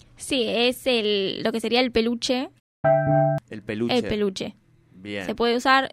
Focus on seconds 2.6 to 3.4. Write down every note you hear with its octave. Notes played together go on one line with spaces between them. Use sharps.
D3 E5 G5
D3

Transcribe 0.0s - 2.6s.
Sí, es el, lo que sería el peluche.